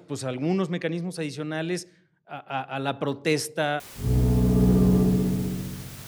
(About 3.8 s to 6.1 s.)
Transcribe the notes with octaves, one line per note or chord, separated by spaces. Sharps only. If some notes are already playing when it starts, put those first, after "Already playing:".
F#1 B1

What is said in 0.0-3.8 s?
pues algunos mecanismos adicionales a, a- a la protesta,